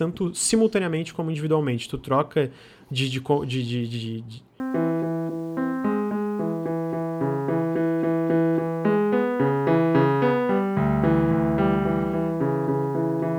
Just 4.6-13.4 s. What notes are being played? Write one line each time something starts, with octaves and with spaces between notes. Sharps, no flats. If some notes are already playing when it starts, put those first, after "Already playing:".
Already playing: C4
E3
E3
E3
C4
G#3
G#3
E3
E3
E3
C#3
E3
E3
E3
E3
E3
G#3
B3
C#3
E3
C#3
B3
G3
D2
E3
D2
G3
E3
E3
C#3
C#3
E3
E3